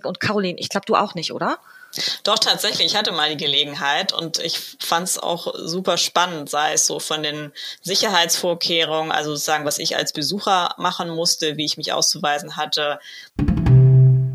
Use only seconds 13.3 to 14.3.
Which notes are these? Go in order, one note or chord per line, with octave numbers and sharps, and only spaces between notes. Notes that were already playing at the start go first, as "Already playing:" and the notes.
D3
F3
E3
C3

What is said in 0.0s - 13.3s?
Und Caroline, ich glaube, du auch nicht, oder? Doch, tatsächlich. Ich hatte mal die Gelegenheit und ich fand es auch super spannend, sei es so von den Sicherheitsvorkehrungen, also sozusagen, was ich als Besucher machen musste, wie ich mich auszuweisen hatte.